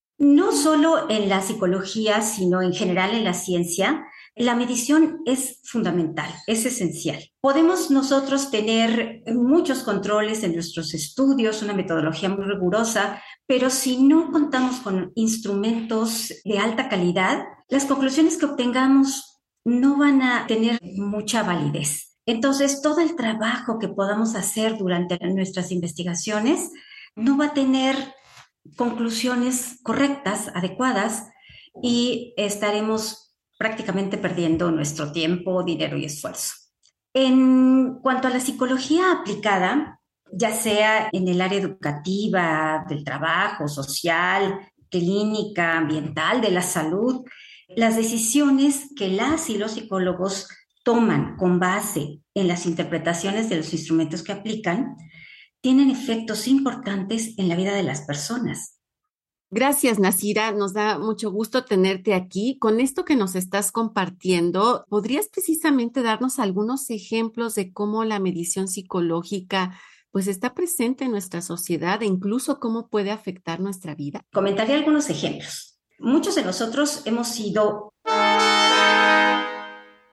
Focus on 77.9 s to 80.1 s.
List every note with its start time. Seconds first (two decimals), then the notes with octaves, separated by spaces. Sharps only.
78.07 G#3 D#4 F#4 A4
78.38 A4
78.70 G#3 B3 D#4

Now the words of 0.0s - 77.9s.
No solo en la psicología, sino en general en la ciencia, la medición es fundamental, es esencial. Podemos nosotros tener muchos controles en nuestros estudios, una metodología muy rigurosa, pero si no contamos con instrumentos de alta calidad, las conclusiones que obtengamos no van a tener mucha validez. Entonces, todo el trabajo que podamos hacer durante nuestras investigaciones no va a tener conclusiones correctas, adecuadas, y estaremos prácticamente perdiendo nuestro tiempo, dinero y esfuerzo. En cuanto a la psicología aplicada, ya sea en el área educativa, del trabajo, social, clínica, ambiental, de la salud, las decisiones que las y los psicólogos toman con base en las interpretaciones de los instrumentos que aplican, tienen efectos importantes en la vida de las personas. Gracias, Nasira. Nos da mucho gusto tenerte aquí. Con esto que nos estás compartiendo, ¿podrías precisamente darnos algunos ejemplos de cómo la medición psicológica pues está presente en nuestra sociedad e incluso cómo puede afectar nuestra vida? Comentaré algunos ejemplos. Muchos de nosotros hemos sido